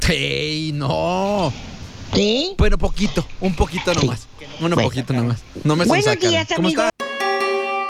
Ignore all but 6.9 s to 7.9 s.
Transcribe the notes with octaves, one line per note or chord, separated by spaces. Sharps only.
C#5
G4
G4